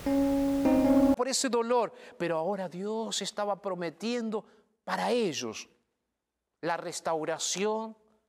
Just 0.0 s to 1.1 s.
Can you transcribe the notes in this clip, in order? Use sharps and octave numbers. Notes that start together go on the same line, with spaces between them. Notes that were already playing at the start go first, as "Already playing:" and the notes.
C#4
C4 D#4
C#4